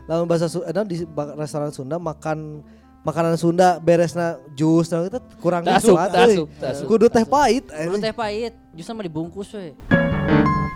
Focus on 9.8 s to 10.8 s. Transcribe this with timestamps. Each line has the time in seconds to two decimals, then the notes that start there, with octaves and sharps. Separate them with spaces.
9.91 E3 A#3 C4 C#5 G#6
10.10 E2 D3 G3
10.28 D#3 A3 D4
10.46 C6